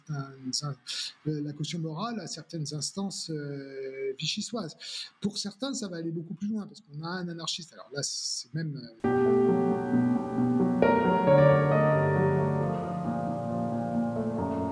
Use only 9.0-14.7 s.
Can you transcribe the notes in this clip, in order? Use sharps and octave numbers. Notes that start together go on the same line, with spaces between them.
B2 G4
A3
F#3
B2
B2
B2
B2
F#3
A3 A#4
F#3
D3 C#5
D5
A3 C#5
A3 D#5
G2
F#3
A3
F3
F3
A#2
A#2
F3
A#2
A#2
A3
F#2